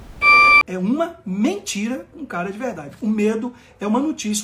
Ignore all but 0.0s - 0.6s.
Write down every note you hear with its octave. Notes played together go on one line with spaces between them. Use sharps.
D6